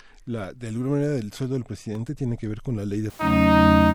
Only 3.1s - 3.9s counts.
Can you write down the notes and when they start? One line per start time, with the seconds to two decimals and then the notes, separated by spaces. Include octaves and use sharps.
3.20 E2 C#3 F#3 A3 C#4 D#4
3.53 E2 C#3 F#3 A3 C#4